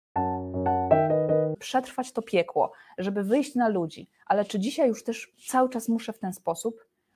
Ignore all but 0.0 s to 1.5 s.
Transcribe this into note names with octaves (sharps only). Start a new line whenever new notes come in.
F#2 F#5 A5
F#2
F#5 A5
D#3 E5 G5
B4 D#5
D#3 B4 D#5